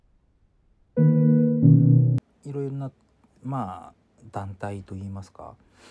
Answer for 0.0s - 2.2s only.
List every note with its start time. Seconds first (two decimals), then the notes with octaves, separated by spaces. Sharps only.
0.97 D#3 A#3 B4
1.62 B2 D#3 C#4